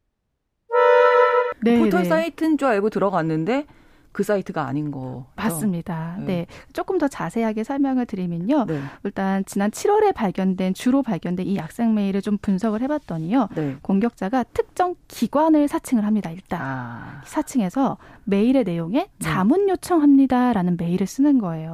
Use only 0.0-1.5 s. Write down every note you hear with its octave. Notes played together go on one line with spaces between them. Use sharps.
A#4 B4 D5 E6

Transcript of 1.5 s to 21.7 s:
네, 포털 네. 사이트인 줄 알고 들어갔는데 그 사이트가 아닌 거 맞습니다. 네. 네. 조금 더 자세하게 설명을 드리면요. 네. 일단 지난 7월에 발견된 주로 발견된 이 악성 메일을 좀 분석을 해봤더니요. 네. 공격자가 특정 기관을 사칭을 합니다. 일단 아. 사칭해서 메일의 내용에 네. 자문 요청합니다라는 메일을 쓰는 거예요.